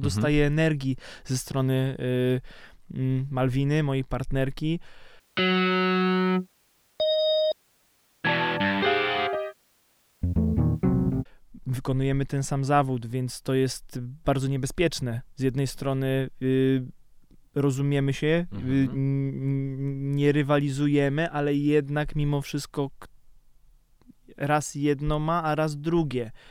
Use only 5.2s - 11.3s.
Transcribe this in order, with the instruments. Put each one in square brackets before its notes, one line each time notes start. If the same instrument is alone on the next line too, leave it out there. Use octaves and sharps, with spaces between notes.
[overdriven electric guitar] F#3
[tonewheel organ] D#5
[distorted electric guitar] B2 E3 [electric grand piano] D5 A5 G#6
[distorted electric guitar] G2
[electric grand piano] G4 G#4 F5 [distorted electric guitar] C5 F#5
[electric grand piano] G4 D#5
[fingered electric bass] F2
E2 A3
E2 A#2 D#3
E1 A#1 C3 F#3
A1 C3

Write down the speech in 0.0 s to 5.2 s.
dostaję energii ze strony e, mm, Malwiny, mojej partnerki.